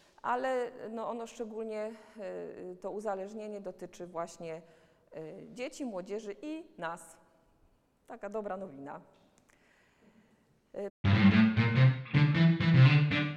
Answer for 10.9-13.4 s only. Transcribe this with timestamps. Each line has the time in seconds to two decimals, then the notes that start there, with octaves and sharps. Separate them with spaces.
11.05 G2
11.14 A2
11.21 G2
11.31 A2
11.57 A#2
11.76 C3
12.15 D3
12.35 E3
12.61 E3
12.75 C3
12.86 D3
13.11 D3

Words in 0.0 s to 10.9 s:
ale no ono szczególnie y, to uzależnienie dotyczy właśnie dzieci, młodzieży i nas. Taka dobra nowina. Y,